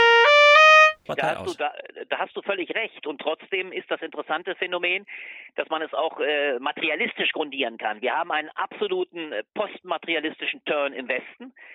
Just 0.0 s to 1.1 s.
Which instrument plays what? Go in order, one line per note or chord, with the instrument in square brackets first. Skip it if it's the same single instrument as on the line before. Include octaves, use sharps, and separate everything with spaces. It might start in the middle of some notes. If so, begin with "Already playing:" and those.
Already playing: [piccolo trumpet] A#4
D5
D#5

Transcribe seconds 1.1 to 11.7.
Volkspartei da hast aus. Du, da, da hast du völlig recht. Und trotzdem ist das interessante Phänomen, dass man es auch äh, materialistisch grundieren kann. Wir haben einen absoluten äh, postmaterialistischen Turn im Westen.